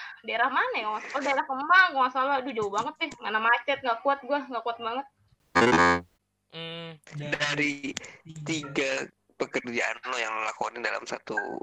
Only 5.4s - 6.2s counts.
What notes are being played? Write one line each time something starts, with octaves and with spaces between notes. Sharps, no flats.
F2
A#2
B2
E2
F2